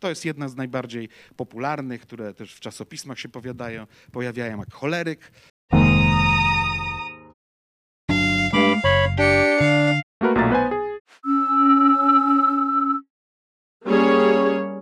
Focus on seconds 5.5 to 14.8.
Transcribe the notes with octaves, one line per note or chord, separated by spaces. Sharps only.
F1 D#2 G#2 D#3 G#3 A#3 A#5 D#6
G1 F#3 D4 F5
G2 G#3 A3 F5 B5 D6
F#1 C#5 B5
D4 G4 C#7
D3 F5
A3 A#3 F#4 A#4 B4
B1 A#2 F#3 A3 A#5 A6
B3 B4 C5 G#5
G#4
C#4 E6
G3 A#3 C#4 G#4 C#5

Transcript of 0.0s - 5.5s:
To jest jedna z najbardziej popularnych, które też w czasopismach się powiadają, pojawiają jak choleryk.